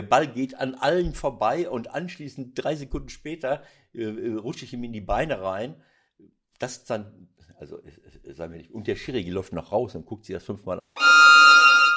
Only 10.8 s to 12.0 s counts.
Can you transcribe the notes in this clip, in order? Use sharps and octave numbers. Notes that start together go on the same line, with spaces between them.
D#6 F6